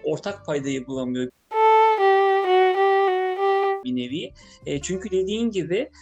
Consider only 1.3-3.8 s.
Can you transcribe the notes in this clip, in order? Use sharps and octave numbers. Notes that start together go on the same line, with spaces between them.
A4
G4
F#4
G4
F#4
G4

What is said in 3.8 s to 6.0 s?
bir nevi. çünkü dediğin gibi